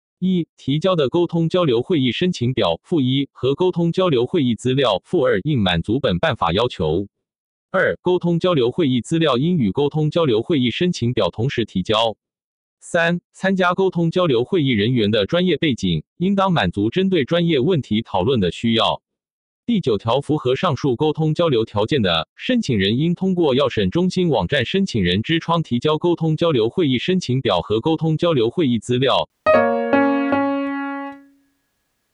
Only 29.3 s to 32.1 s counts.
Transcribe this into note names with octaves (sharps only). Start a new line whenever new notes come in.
D#5
A#3 C#5
C#4
C#4